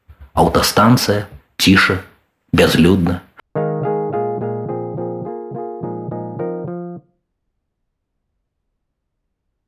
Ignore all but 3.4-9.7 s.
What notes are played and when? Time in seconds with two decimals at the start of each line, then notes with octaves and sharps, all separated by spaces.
3.55 D#3 G#3 D#4 G#4 F5
3.83 D#3 G#3 D#4 G#4 F5
4.13 A#2 G#3 F4 G#4 F5
4.41 A#2 G#3 F4 G#4 F5
4.69 A#2 F3 C4 G#4
4.97 A#2 F3 C4 G#4
5.25 A#3 F4 G#4
5.55 A#3 F4 G#4
5.83 A#2 F3 G#3 D#4 G#4
6.11 A#2 F3 G#3 D#4 G#4
6.39 F3 C4 D#4 A#4 F5
6.68 F3